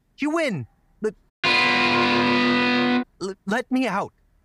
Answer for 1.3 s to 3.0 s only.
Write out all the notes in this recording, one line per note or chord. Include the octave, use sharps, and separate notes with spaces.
B3 F4